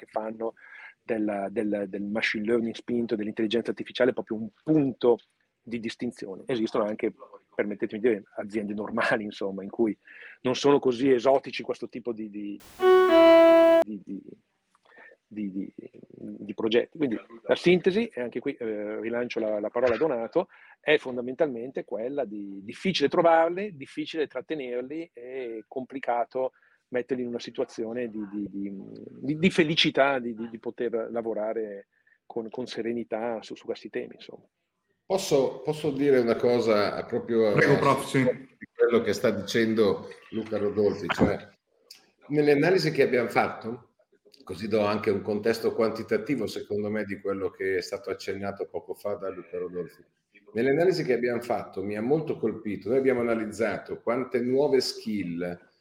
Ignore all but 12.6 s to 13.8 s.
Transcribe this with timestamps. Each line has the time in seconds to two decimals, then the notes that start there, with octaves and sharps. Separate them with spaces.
12.81 F#4
13.11 E4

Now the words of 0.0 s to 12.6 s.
che fanno del, del, del machine learning spinto, dell'intelligenza artificiale proprio un punto di distinzione. Esistono anche, permettetemi di dire, aziende normali, insomma, in cui non sono così esotici questo tipo di, di,